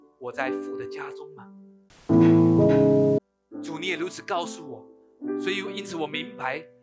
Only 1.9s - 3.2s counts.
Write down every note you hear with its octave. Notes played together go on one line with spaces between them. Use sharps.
A2 E3 B3
C#3 G#3 D#4 G#4